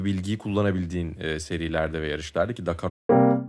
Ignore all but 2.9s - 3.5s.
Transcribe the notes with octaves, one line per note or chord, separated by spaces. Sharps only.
C3 G3 A#3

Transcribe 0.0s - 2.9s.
bilgiyi kullanabildiğin e, serilerde ve yarışlarda ki Dakar